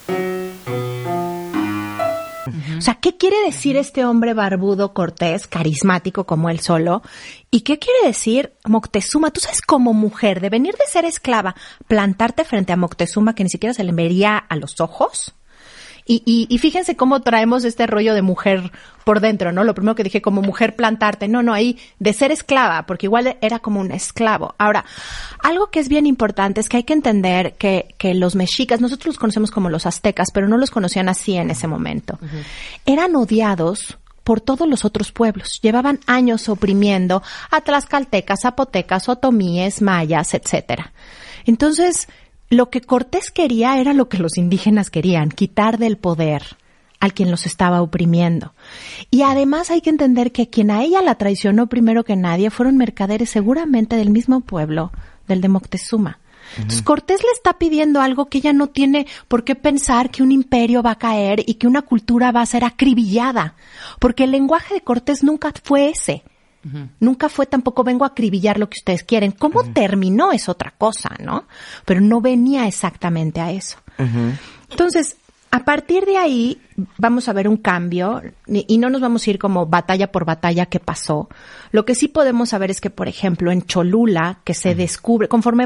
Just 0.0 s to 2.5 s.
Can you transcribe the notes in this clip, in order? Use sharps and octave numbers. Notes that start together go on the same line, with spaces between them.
F#3
B2
F3
G#2
E5